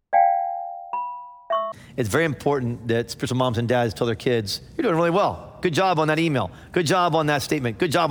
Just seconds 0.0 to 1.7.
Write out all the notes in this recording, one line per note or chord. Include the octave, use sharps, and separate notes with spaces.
D5 F5 G5 G#5
B5
E5 C#6 E6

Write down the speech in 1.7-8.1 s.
It's very important that spiritual moms and dads tell their kids, you're doing really well. Good job on that email. Good job on that statement. Good job